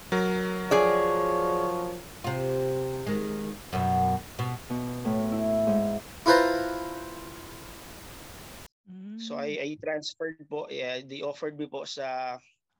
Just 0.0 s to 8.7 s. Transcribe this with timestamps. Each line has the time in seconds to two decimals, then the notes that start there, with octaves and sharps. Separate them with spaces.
0.12 F#3 A#4
0.71 F3 G#4 C#5 D5
2.24 C3 F4
3.07 D#3 G#3
3.73 F#2 B2
4.39 B2
4.70 B2
5.05 A2
5.32 E4
5.67 G#2
6.26 E4 F4 B4 C5 A5 A#5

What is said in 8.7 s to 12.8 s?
Mm. So I, I transferred po, yeah, they offered me po sa